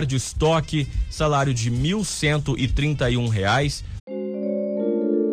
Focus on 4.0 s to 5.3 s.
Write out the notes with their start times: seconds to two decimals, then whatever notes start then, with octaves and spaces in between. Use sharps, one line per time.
4.07 G#3 C#4 F#4 C5
4.34 D5
4.43 C#5
4.77 A3 D4 F4 A#4
5.01 A4
5.14 A4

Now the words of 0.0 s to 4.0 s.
de estoque, salário de mil cento e trinta e um reais,